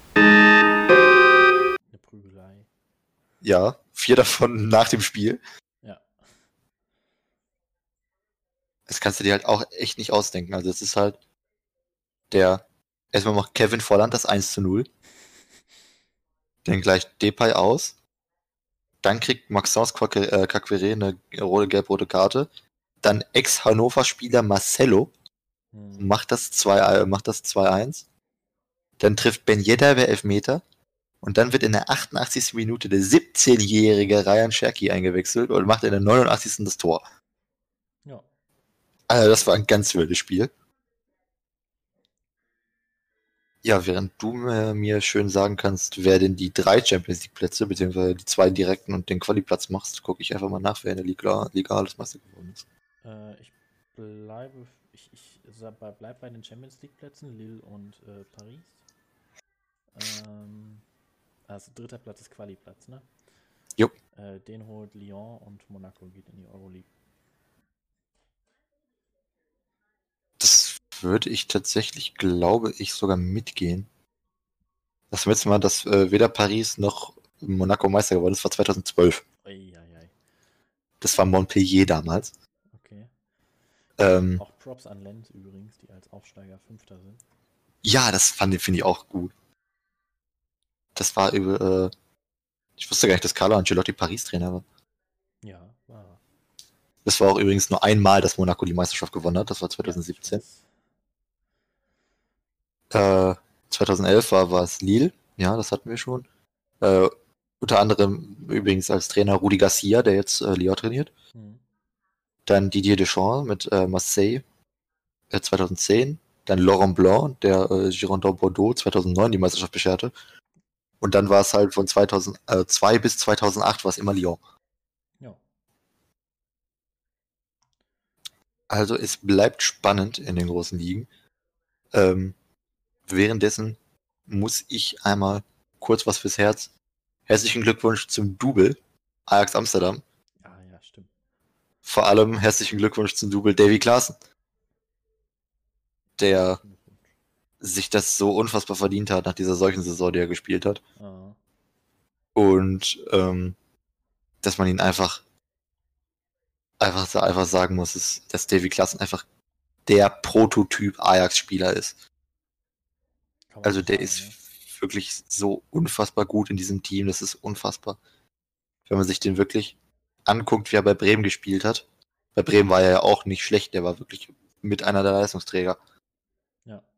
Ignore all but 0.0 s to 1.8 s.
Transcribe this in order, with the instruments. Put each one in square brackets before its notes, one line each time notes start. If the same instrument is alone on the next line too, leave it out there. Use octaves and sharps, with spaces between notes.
[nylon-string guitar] G#3 [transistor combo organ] D#4 A5
[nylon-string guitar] F#4 C5 [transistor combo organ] G4 D#6